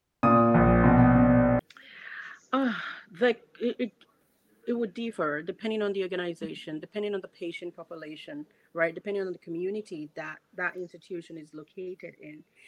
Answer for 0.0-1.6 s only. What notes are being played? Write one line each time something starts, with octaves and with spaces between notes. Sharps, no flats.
A#2 D#6
A#1
B2
B2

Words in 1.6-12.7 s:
Uh, like it, it, it would differ depending on the organization, depending on the patient population, right? Depending on the community that that institution is located in.